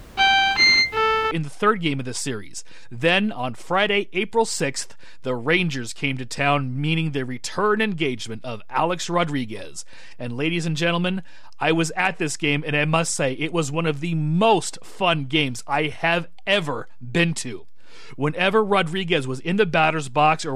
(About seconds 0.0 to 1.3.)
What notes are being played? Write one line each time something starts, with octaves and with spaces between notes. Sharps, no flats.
G5
C7
A4